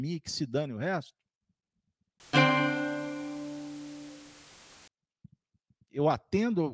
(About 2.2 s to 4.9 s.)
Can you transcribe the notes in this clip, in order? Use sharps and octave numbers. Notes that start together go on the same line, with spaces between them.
D3 C4 D4 C5 G5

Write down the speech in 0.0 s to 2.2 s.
mim e que se dane o resto,